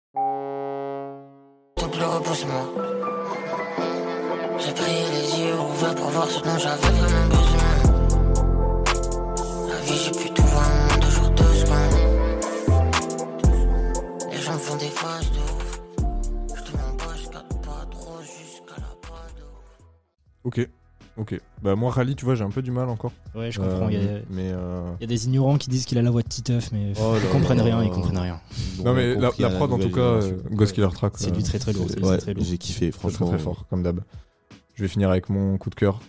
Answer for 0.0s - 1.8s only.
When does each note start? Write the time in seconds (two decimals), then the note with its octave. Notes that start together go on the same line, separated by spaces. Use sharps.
0.16 C#3 G5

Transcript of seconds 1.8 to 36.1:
te plaît repousse-moi. J'ai prié les yeux ouverts pour voir ce dont j'avais vraiment besoin. Vie, j'ai pu tout voir en moins de jours, deux secondes. Les gens font des phases de ouf. Je demande pas, je capte pas trop jusqu'à la Ok, ok. Bah moi Rally, tu vois, j'ai un peu du mal encore. Ouais, je comprends. Euh, Il y, a, mais euh, il y a des ignorants qui disent qu'il a la voix de Titeuf, mais Oh ils là comprennent là rien, ils comprennent rien. Non mais la, la prod en tout cas, euh, Ghost Killer Track. C'est euh, du très très lourd. c'est du Ouais, très, très lourd. j'ai kiffé, franchement. Très très fort, comme d'hab. Je vais finir avec mon coup de cœur